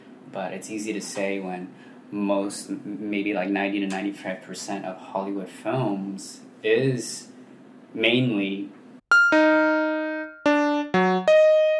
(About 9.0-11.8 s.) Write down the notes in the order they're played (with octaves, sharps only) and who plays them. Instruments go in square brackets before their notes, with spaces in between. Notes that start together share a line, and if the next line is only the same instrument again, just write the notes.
[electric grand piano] F6
D#4
D4
F#3
D#5